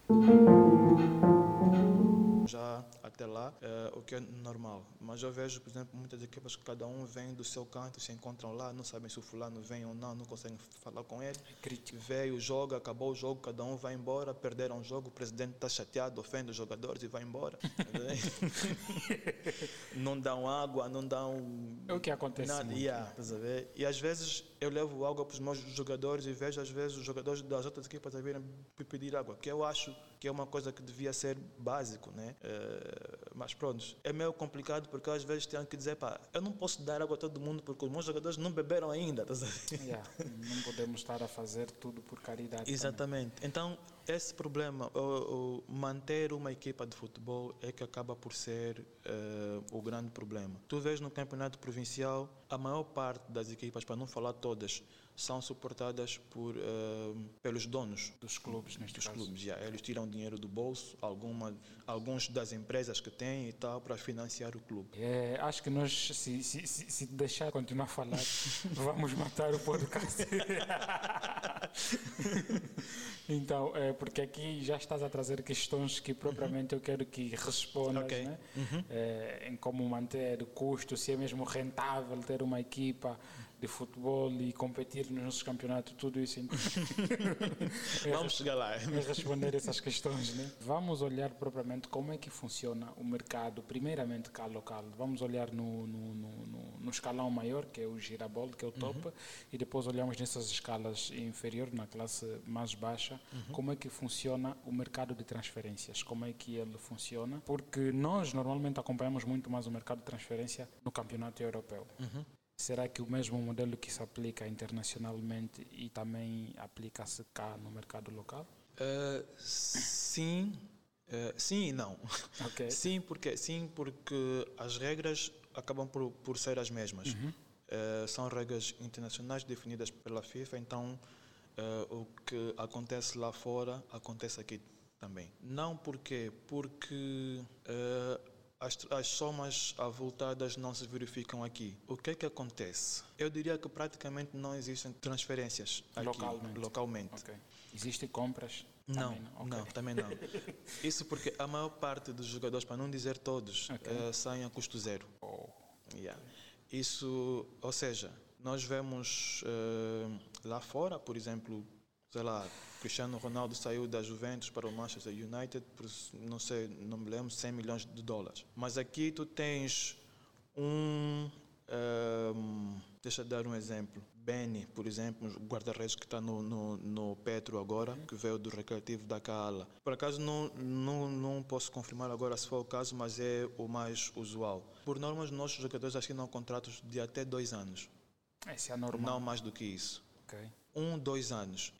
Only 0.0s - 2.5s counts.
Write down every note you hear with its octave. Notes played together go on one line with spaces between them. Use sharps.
A3
A#3
F3
E3
E3
F3
F#3
G#3
G#3
A3